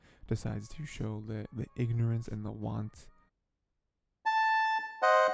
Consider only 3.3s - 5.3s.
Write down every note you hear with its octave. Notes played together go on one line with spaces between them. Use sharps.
A5
C5 D#5 F#5